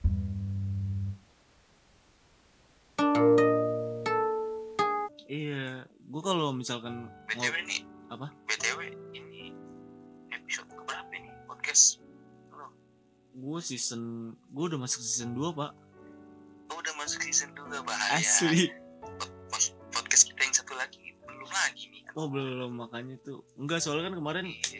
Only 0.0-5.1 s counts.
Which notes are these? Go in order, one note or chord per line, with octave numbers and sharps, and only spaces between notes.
E2 G2
D4
A#2
D#5
A4
G#4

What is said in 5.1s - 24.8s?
Iya gue kalau misalkan btw ngob- nih. Apa? Btw ini episode keberapa nih podcast? Lo gue season gue udah masuk season 2 pak. Oh, udah masuk season 2 bahaya asli. Pod- podcast kita yang satu lagi oh belum. Makanya tuh. Enggak soalnya kan kemarin